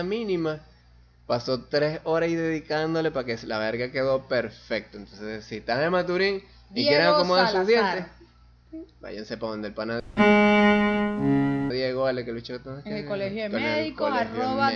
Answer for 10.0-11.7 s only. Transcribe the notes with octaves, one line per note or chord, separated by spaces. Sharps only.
G#3
C#3